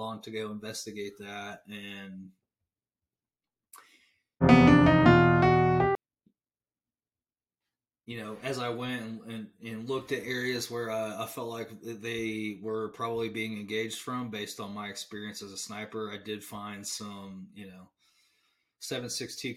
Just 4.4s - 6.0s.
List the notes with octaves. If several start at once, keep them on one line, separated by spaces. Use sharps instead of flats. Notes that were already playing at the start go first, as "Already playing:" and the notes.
Already playing: F1 E2 C3 F3
B3
D4
D#4
E2 B2 F4
F#4
G4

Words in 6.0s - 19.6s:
you know, as I went and, and, and looked at areas where I, I, felt like they were probably being engaged from based on my experience as a sniper, I did find some, you know, 7.62